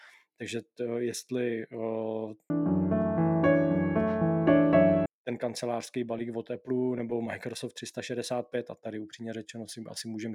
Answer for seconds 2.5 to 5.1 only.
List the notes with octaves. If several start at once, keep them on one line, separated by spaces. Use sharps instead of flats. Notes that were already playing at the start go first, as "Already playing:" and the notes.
Already playing: E3 A3 D4
F#2
A3
E3
D4 C#5
F#2
A3
E3
D4 C#5 E5
F#2 C#5 E5